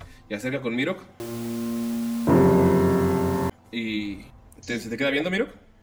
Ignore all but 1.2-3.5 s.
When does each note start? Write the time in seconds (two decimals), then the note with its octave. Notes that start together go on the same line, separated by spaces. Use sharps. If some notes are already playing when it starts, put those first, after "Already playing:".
Already playing: A#2
2.27 F#1 F2 C3